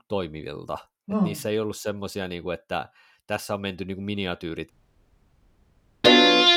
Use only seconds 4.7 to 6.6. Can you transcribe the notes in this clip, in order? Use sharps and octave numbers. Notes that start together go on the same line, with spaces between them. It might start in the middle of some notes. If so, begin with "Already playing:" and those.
F#3 B3 D4 F4